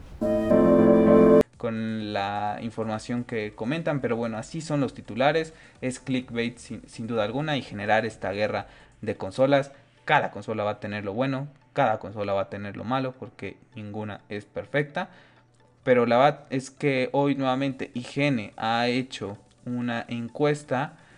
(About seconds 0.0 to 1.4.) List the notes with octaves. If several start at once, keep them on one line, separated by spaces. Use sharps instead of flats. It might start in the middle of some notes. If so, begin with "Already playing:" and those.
A2 D#5
F3 A3 C4 D#4 D5
A2
F3 A3 C4 D#4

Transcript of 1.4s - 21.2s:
con la información que comentan, pero bueno, así son los titulares, es clickbait sin, sin duda alguna y generar esta guerra de consolas. Cada consola va a tener lo bueno, cada consola va a tener lo malo, porque ninguna es perfecta. Pero la verdad es que hoy nuevamente IGN ha hecho una encuesta